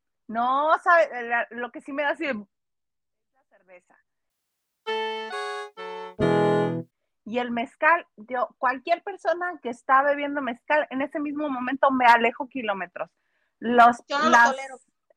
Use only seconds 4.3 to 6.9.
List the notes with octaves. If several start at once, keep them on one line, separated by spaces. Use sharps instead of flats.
A3 A4
G#4 C#5 F#5
F#3 A4
B2 E3 G#3 D4 G#4 A#4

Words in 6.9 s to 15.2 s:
Y el mezcal, yo, cualquier persona que está bebiendo mezcal, en ese mismo momento me alejo kilómetros. Los, yo no lo tolero.